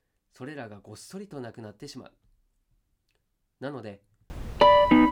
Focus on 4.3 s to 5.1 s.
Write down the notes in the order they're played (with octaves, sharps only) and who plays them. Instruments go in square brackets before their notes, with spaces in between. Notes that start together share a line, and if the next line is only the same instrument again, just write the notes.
[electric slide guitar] D5 [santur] B5
[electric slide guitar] B3 D#4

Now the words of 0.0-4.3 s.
それらがごっそりとなくなってしまう。なので